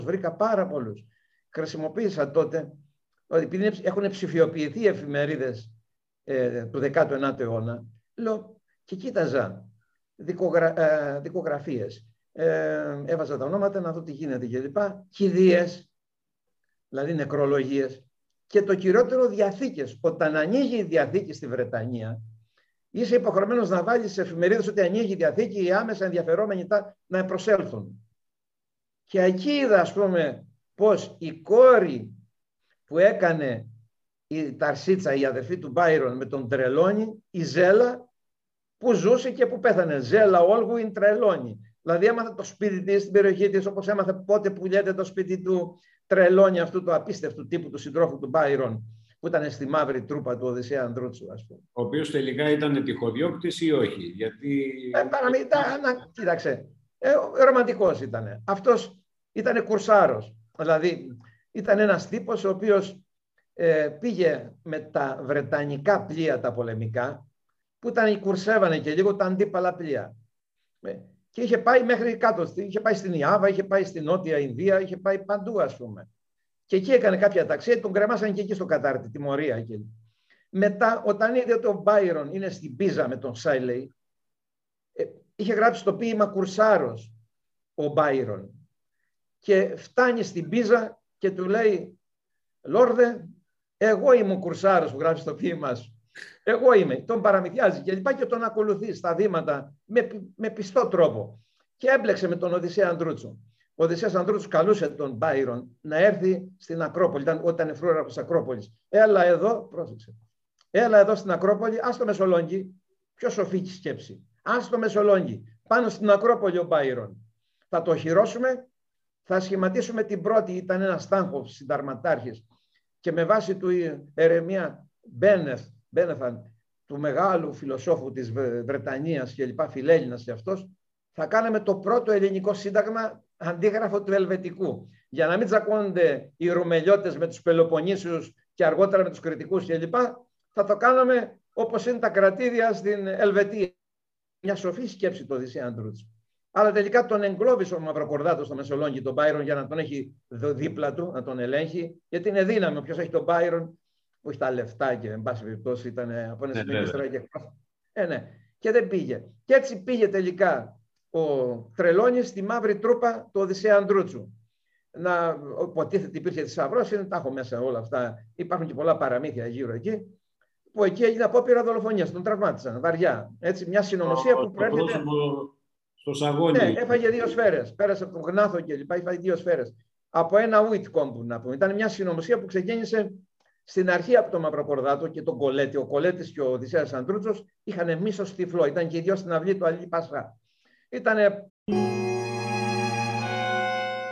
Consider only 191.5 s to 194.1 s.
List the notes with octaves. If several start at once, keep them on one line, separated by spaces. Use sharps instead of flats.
A#2 G#3 F#4 G#5
C5 F#5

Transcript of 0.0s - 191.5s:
βρήκα πάρα πολλούς. Χρησιμοποίησα τότε, ότι επειδή έχουν ψηφιοποιηθεί οι εφημερίδες ε, του 19ου αιώνα, λέω και κοίταζα δικογρα, ε, δικογραφίες. Ε, έβαζα τα ονόματα να δω τι γίνεται κλπ. Κηδείες, δηλαδή νεκρολογίες. Και το κυριότερο διαθήκες. Όταν ανοίγει η διαθήκη στη Βρετανία, είσαι υποχρεωμένος να βάλεις σε εφημερίδες ότι ανοίγει η διαθήκη οι άμεσα ενδιαφερόμενοι να προσέλθουν. Και εκεί είδα, ας πούμε, πως η κόρη που έκανε η Ταρσίτσα, η αδερφή του Μπάιρον με τον Τρελόνι, η Ζέλα, που ζούσε και που πέθανε. Ζέλα Όλγου είναι Τρελόνι. Δηλαδή έμαθε το σπίτι της στην περιοχή της, όπως έμαθε πότε πουλιέται το σπίτι του Τρελόνι, αυτού του απίστευτου τύπου του συντρόφου του Μπάιρον, που ήταν στη μαύρη τρούπα του Οδυσσέα Ανδρούτσου, ας πούμε. Ο οποίος τελικά ήταν τυχοδιώκτης ή όχι, γιατί... Ε, να, κοίταξε, ε, ρομαντικός ήταν. Αυτός ήταν κουρσάρος. Δηλαδή, ήταν ένας τύπος ο οποίος ε, πήγε με τα βρετανικά πλοία τα πολεμικά, που ήταν, κουρσεύανε και λίγο τα αντίπαλα πλοία. Ε, και είχε πάει μέχρι κάτω, είχε πάει στην Ιάβα, είχε πάει στην Νότια Ινδία, είχε πάει παντού ας πούμε. Και εκεί έκανε κάποια ταξίδια, τον κρεμάσαν και εκεί στο Κατάρτι, τιμωρία εκεί. Μετά, όταν είδε ότι ο Μπάιρον είναι στην Πίζα με τον Σάιλεϊ, ε, είχε γράψει το ποίημα Κουρσάρος ο Μπάιρον. Και φτάνει στην Πίζα και του λέει, Λόρδε, εγώ είμαι ο Κουρσάρος που γράφεις το ποίημα σου. Εγώ είμαι. Τον παραμυθιάζει και λοιπά και τον ακολουθεί στα βήματα με, με πιστό τρόπο. Και έμπλεξε με τον Οδυσσέα Αντρούτσο. Ο Οδυσσέας Ανδρούτσος καλούσε τον Μπάιρον να έρθει στην Ακρόπολη, ήταν, όταν είναι φρούραρχος Ακρόπολης. Έλα εδώ, πρόσεξε. Έλα εδώ στην Ακρόπολη, ας το Μεσολόγγι, πιο σοφή σκέψη. Ας το Μεσολόγγι, πάνω στην Ακρόπολη ο Μπάιρον. Θα το οχυρώσουμε, θα σχηματίσουμε την πρώτη, ήταν ένας τάγχο συνταρματάρχης και με βάση του Ερεμία Μπένεθ, Μπένεθαν, του μεγάλου φιλοσόφου της Βρετανίας και λοιπά, φιλέλληνας και αυτός, θα κάναμε το πρώτο ελληνικό σύνταγμα αντίγραφο του Ελβετικού. Για να μην τσακώνονται οι Ρουμελιώτες με τους Πελοποννήσιους και αργότερα με τους Κρητικούς κλπ. Θα το κάναμε όπως είναι τα κρατήδια στην Ελβετία. Μια σοφή σκέψη το Οδυσσέα Αντρούτσο. Αλλά τελικά τον εγκλώβησε ο Μαυροκορδάτος στο Μεσολόγγι τον Μπάιρον για να τον έχει δίπλα του, να τον ελέγχει. Γιατί είναι δύναμη. Όποιος έχει τον Μπάιρον, που έχει τα λεφτά και εν πάση περιπτώσει ήταν από ένα σημείο και ε, ναι. Και δεν πήγε. Και έτσι πήγε τελικά ο Τρελόνης στη μαύρη τρούπα του Οδυσσέα Αντρούτσου. Να, υποτίθεται υπήρχε θησαυρός, είναι τα έχω μέσα όλα αυτά. Υπάρχουν και πολλά παραμύθια γύρω εκεί. Που εκεί έγινε απόπειρα δολοφονίας, τον τραυμάτισαν βαριά. Έτσι, μια συνωμοσία που προέρχεται. Στο σαγόνι. Ναι, έφαγε δύο σφαίρες. Πέρασε από τον γνάθο και λοιπά, έφαγε δύο σφαίρες. Από ένα Whitcomb, να πούμε. Ήταν μια συνωμοσία που ξεκίνησε στην αρχή από τον Μαυροκορδάτο και τον Κολέτη. Ο Κολέτης και ο Οδυσσέας Αντρούτσος είχαν μίσο τυφλό. Ήταν και οι δυο στην αυλή του Αλή Πασχά. Ήταν